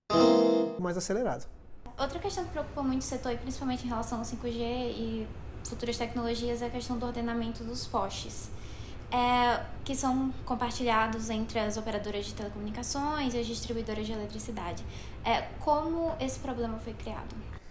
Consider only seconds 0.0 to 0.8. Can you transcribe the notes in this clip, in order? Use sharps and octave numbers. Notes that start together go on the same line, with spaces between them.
E3 G#3 A#3 C4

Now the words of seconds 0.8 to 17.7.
mais acelerado. Outra questão que preocupa muito o setor, principalmente em relação ao 5G e futuras tecnologias, é a questão do ordenamento dos postes. É, que são compartilhados entre as operadoras de telecomunicações e as distribuidoras de eletricidade. É, como esse problema foi criado?